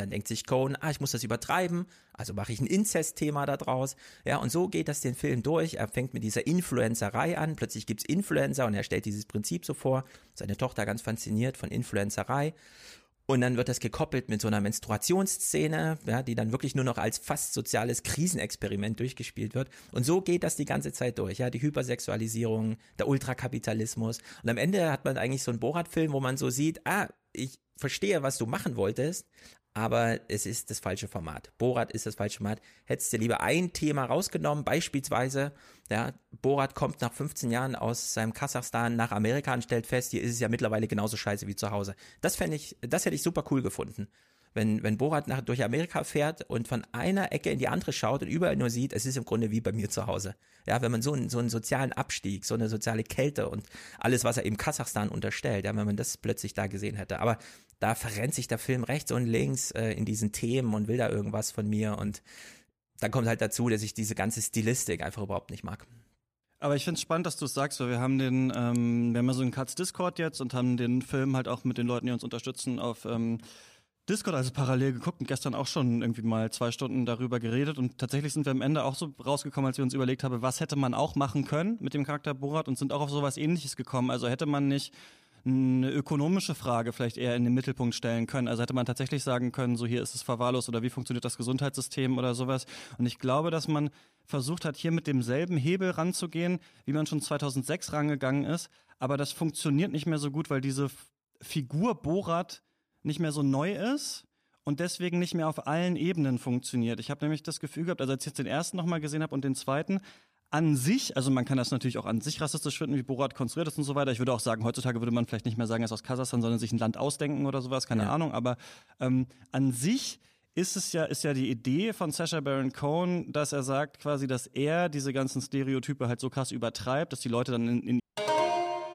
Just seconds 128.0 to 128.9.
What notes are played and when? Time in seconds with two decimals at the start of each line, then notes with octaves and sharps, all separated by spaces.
128.17 G#3
128.28 D#4
128.38 F4